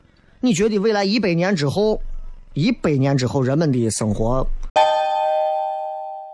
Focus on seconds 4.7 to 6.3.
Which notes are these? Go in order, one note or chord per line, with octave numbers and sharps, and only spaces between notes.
D#5 G5 A5